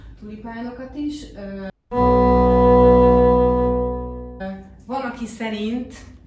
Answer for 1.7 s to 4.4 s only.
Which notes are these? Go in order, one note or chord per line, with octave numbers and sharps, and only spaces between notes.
B1 B3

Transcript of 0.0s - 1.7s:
tulipánokat is.